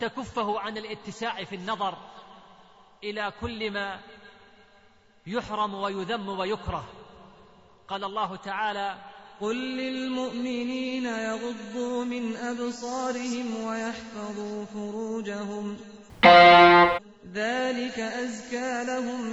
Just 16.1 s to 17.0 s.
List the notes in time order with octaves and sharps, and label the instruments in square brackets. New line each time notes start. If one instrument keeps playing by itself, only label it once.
[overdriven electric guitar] F3 F5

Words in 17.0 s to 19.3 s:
ذلك أزكى لهم